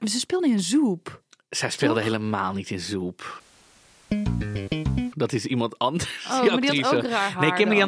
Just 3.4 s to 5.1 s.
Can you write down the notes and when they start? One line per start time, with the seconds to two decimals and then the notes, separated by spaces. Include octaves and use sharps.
4.11 G#3
4.26 A#1
4.41 G#2
4.55 G2
4.72 D#3
4.85 C2
4.97 B3